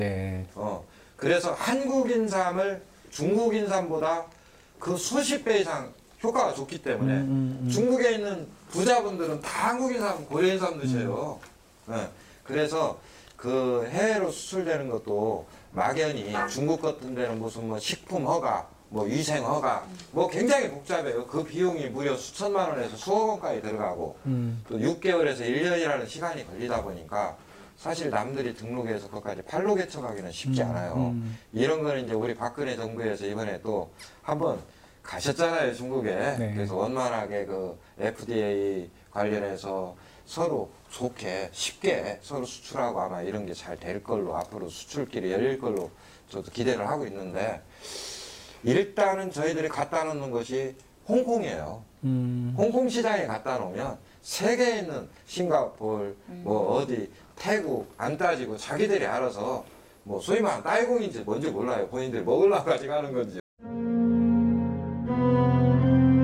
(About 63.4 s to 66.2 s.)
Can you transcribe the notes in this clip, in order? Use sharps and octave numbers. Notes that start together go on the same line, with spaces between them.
F2 C#3 A#3
F2 C3 B3
C4